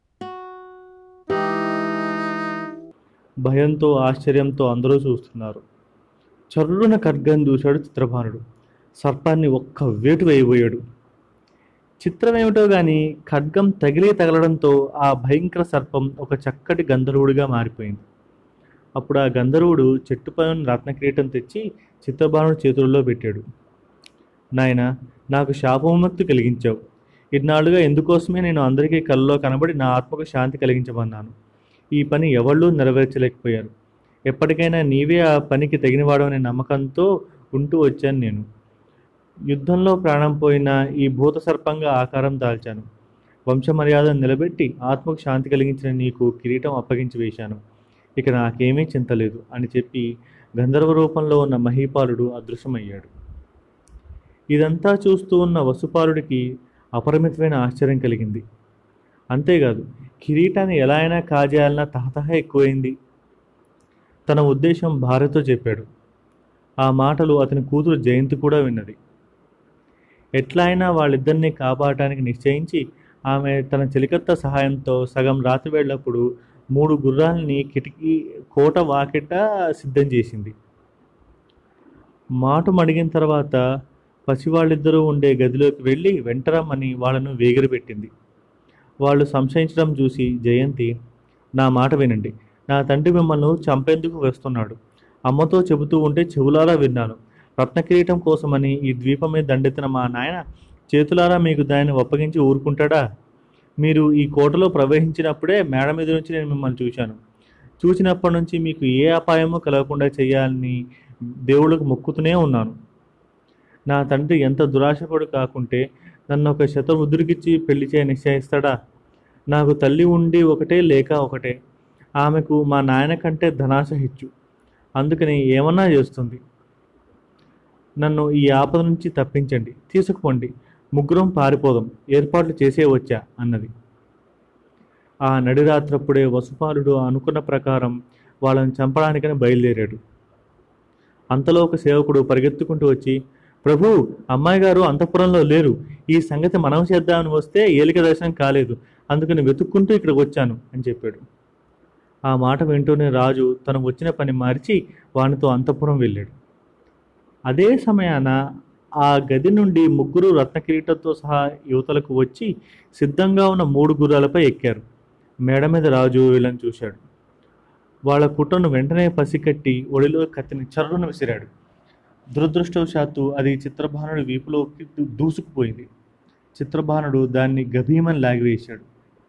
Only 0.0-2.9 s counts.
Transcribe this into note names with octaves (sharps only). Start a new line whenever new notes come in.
F#4
E3 G#3 D#4 G4